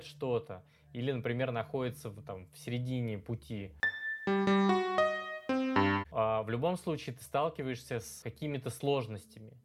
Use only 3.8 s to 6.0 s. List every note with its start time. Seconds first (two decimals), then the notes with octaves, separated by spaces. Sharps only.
3.83 A6
4.27 G3
4.47 G3
4.69 F#4
4.98 D#5
5.49 C4
5.76 G2